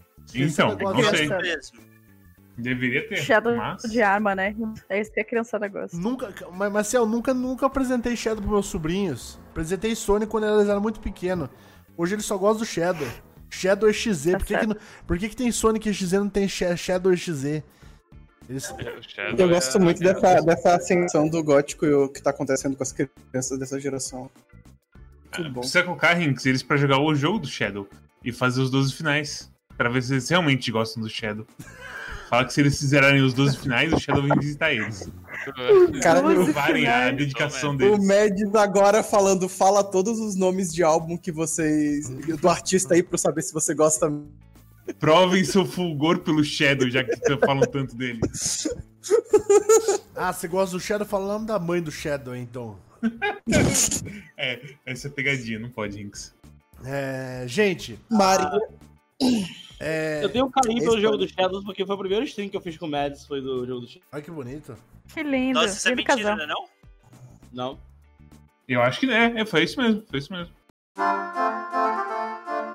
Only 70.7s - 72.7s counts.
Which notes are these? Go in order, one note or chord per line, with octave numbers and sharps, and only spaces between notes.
G3 D4 F4
A3 C4 F4
A3 C4 F4
A4
G4
A3 F4 A4
A3 D4 F4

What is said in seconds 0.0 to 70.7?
Então, não sei. Deveria ter. Shadow mas... de arma, né? É isso que a criançada gosta. Nunca, mas Marcel, nunca, nunca apresentei Shadow pros meus sobrinhos. Apresentei Sonic quando eles eram muito pequenos. Hoje eles só gostam do Shadow. Shadow EXZ. Tá por que, que, por que, que tem Sonic EXZ e não tem Sha- Shadow EXZ? Eles, O Shadow Eu gosto é- muito dessa, dessa ascensão do gótico e o que tá acontecendo com as crianças dessa geração. Muito bom. Precisa colocar Rinks eles pra jogar o jogo do Shadow e fazer os 12 finais. Pra ver se eles realmente gostam do Shadow. Fala que se eles fizerem os 12 finais, o Shadow vem visitar eles. Cara, o, Provarem a dedicação o deles. Mads agora falando, fala todos os nomes de álbum que vocês. do artista aí pra eu saber se você gosta. Provem seu fulgor pelo Shadow, já que falam tanto dele. ah, você gosta do Shadow? Fala o nome da mãe do Shadow, então. É, essa é pegadinha, não pode, Rinks. É, gente, Maria. é, Eu tenho um carinho Esse pelo jogo pode- dos Shadows, porque foi o primeiro stream que eu fiz com o Mads, foi do jogo dos Shadows. olha que bonito. Que lindo. Nossa, isso é mentira, casal. né não? Não. Eu acho que é, é, foi isso mesmo, foi isso mesmo.